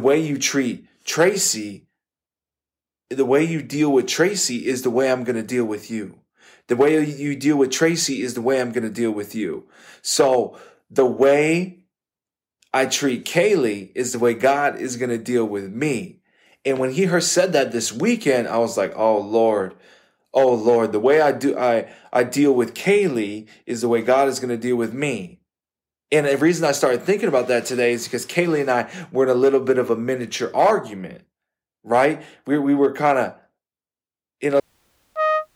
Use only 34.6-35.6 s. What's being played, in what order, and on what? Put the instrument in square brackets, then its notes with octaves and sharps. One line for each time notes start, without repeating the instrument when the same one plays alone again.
[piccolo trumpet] D#5